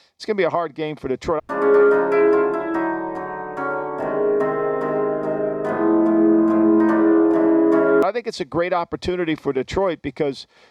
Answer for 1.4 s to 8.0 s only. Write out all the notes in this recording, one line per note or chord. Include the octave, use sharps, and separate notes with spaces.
C#3 F3 G#3 D4
C#4
D4
C#3 F3 G#3 D#4
E4
D3 F#3 F4
E4
D3 F#3 D#4
D3 F#3
D3 F#3 C#4
C3 D#3 G#3
C3 D#3 G#3 C4
C3 D#3 G#3
C3 D#3 G#3
A2 F3 G#3 B3
A2 F3 G#3
A2 F3 G#3
D#4
A2 F3 G#3 D4
C#3 E3 G#3
C#3 E3 G#3 C#4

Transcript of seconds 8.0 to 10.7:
I think it's a great opportunity for Detroit because